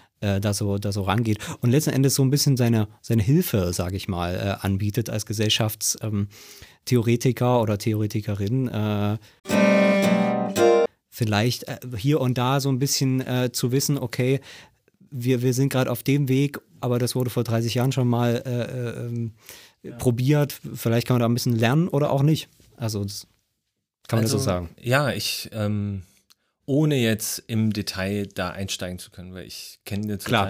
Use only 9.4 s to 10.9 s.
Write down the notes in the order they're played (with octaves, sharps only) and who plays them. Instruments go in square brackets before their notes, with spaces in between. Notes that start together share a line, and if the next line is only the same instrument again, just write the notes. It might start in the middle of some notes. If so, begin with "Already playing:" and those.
[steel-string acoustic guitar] B2 F#3 A3 C4 D#4 [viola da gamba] G3
[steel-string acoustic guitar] B2 F#3 A3 C4 D#4
G#3 C4 F4 A#4 D5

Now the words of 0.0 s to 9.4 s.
äh, da so da so rangeht und letzten Endes so ein bisschen seine seine Hilfe, sage ich mal, äh, anbietet als Gesellschaftstheoretiker ähm, oder Theoretikerin, äh,